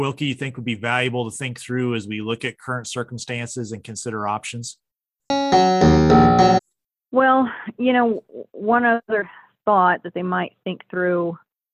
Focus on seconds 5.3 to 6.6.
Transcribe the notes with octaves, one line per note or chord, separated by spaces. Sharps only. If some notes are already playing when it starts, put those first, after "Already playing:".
Already playing: C#4
F#3
D#2
A#1
F#3